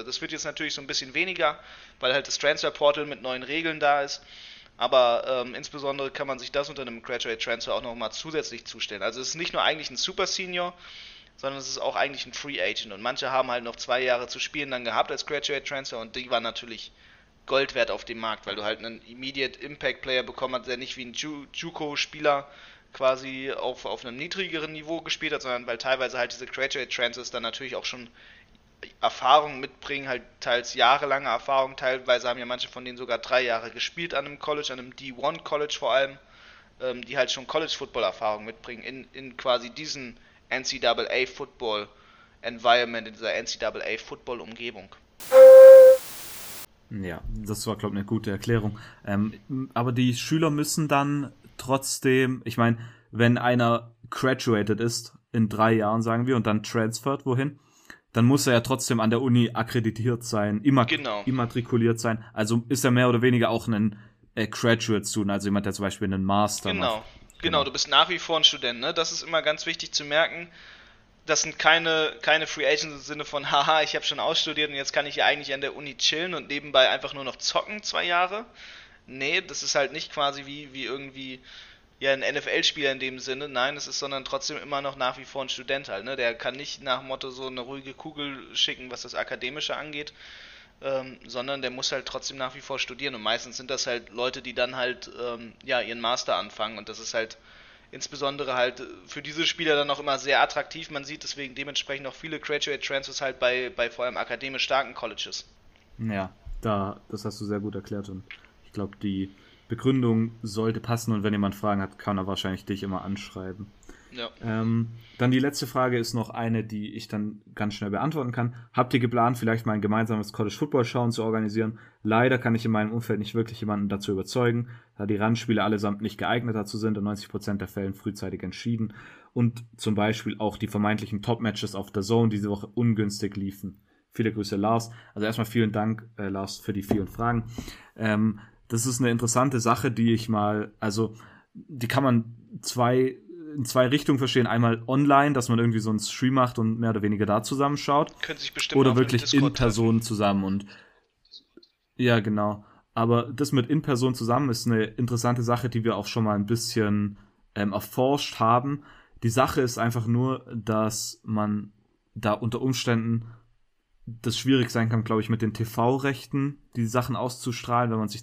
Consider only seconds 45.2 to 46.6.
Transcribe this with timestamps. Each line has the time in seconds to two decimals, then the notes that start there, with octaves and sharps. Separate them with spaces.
45.33 C5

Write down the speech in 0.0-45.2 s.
Das wird jetzt natürlich so ein bisschen weniger, weil halt das Transfer Portal mit neuen Regeln da ist. Aber ähm, insbesondere kann man sich das unter einem Graduate Transfer auch nochmal zusätzlich zustellen. Also es ist nicht nur eigentlich ein Super Senior, sondern es ist auch eigentlich ein Free Agent. Und manche haben halt noch zwei Jahre zu spielen dann gehabt als Graduate Transfer und die waren natürlich Gold wert auf dem Markt, weil du halt einen Immediate Impact Player bekommen hast, der nicht wie ein Ju Juco-Spieler quasi auf, auf einem niedrigeren Niveau gespielt hat, sondern weil teilweise halt diese Graduate Transfers dann natürlich auch schon Erfahrung mitbringen, halt teils jahrelange Erfahrung, teilweise haben ja manche von denen sogar drei Jahre gespielt an einem College, an einem D1 College vor allem, ähm, die halt schon College Football Erfahrung mitbringen in, in quasi diesen NCAA Football Environment, in dieser NCAA Football Umgebung.